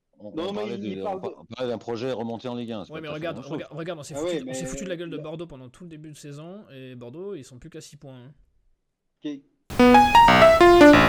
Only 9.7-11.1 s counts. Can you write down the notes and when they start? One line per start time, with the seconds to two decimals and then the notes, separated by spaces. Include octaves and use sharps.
9.79 B3
9.94 G#5
10.15 A#5
10.28 B1
10.42 E5
10.61 F4
10.81 D4
10.93 A1